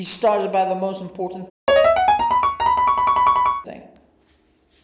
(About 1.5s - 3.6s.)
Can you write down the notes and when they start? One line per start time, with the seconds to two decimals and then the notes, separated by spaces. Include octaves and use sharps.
1.68 C#5
1.76 D#5
1.84 E5
1.96 F#5
2.08 G#5
2.19 A#5
2.31 B5
2.43 C#6
2.60 A#5
2.66 B5
2.77 B5
2.87 C#6
2.98 B5
3.07 C#6
3.16 B5
3.27 C#6
3.36 B5
3.46 C#6